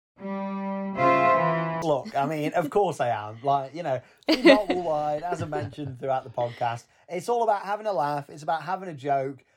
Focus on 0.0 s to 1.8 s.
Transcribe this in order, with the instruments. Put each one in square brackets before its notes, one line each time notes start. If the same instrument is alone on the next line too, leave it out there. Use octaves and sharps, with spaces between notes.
[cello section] G3
C#3 F4 C5 E5
E3